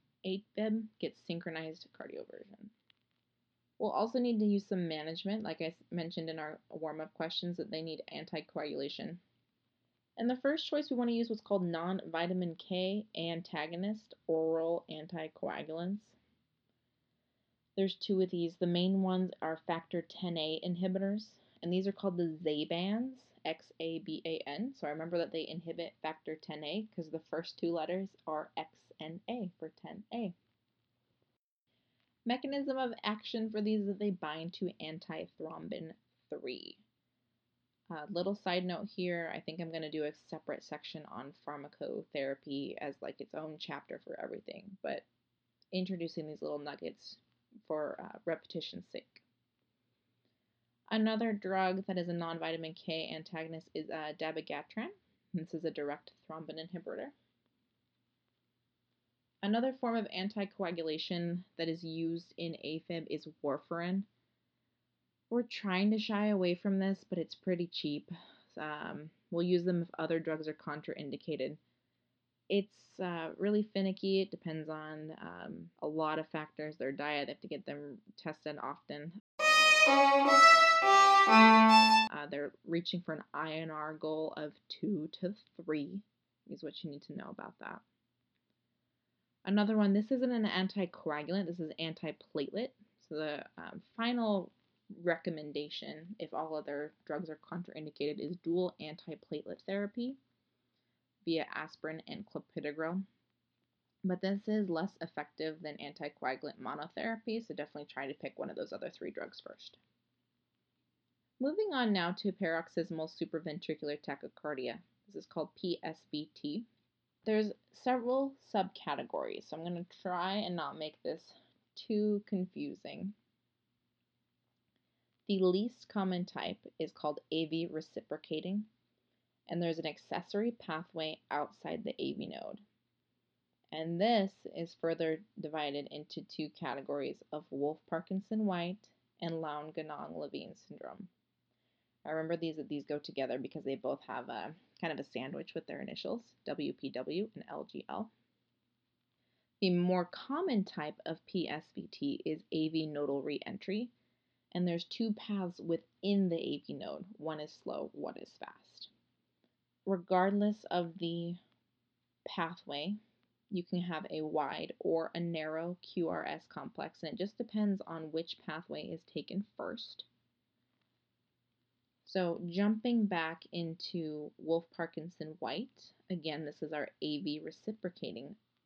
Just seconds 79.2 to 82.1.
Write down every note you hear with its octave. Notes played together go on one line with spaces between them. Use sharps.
D#5
C#4
E5
G4
A3
A5